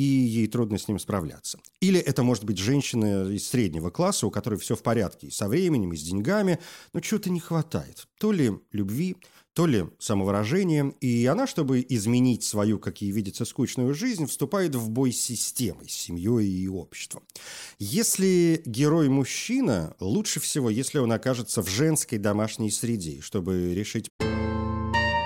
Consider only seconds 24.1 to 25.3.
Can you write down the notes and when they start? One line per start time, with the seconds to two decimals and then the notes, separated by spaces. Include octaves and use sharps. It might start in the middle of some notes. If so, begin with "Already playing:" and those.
24.20 E2 A2 A4 C5
24.94 D5 A#5